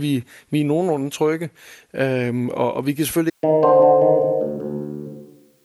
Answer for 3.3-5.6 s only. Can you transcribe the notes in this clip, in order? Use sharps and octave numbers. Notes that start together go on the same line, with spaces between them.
D#3
D3 C5
D3
D#3
D#3
D2
D2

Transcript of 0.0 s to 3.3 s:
vi, vi er nogenlunde trygge, øhm, og, og vi kan selvfølgelig